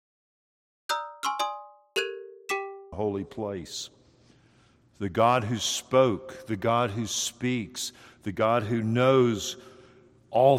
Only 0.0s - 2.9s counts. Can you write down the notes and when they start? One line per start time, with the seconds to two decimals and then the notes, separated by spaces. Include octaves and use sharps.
0.89 D5 A#5 D#6 E6 F#6 G6
1.23 G#5 C6 C#6 E6 F6
1.39 D5 G#5 C6 D#6
1.96 G4 A4 A#4 F#6 G#6 D#7
2.49 G4 G5 D6 B6 E7